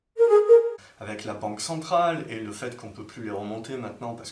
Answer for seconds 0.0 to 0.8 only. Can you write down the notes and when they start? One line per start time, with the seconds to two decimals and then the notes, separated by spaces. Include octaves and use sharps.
0.18 A#4
0.29 G#4
0.48 A#4